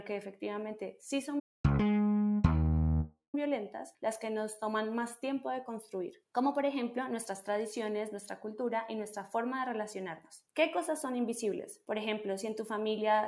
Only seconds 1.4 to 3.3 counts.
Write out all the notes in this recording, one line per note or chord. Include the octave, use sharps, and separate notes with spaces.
C#2
G#3
D#2